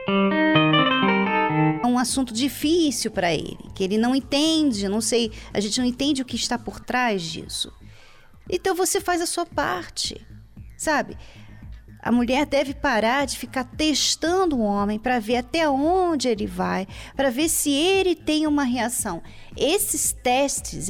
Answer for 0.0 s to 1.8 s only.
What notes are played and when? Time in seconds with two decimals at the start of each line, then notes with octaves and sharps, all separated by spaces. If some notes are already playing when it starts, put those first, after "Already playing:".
Already playing: C5
0.08 G3
0.31 D#4
0.55 D#3 D#5
0.73 D5
0.79 C4
0.86 D5
0.91 C5
1.02 G3
1.08 A#4
1.26 D#4 A4
1.50 D#3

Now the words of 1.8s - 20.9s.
um assunto difícil para ele, que ele não entende, não sei, a gente não entende o que está por trás disso. Então você faz a sua parte, sabe? A mulher deve parar de ficar testando o homem para ver até onde ele vai, para ver se ele tem uma reação. Esses testes